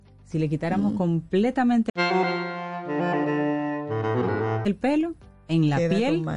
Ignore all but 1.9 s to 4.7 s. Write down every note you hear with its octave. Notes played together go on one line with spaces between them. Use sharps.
F3
F#3
F3
D3
F3
D3
D3
A2
A2
B2
F#2
G#2
A2